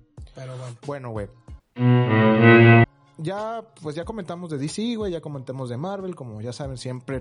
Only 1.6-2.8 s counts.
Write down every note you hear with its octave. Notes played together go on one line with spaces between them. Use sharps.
B2
A2
A#2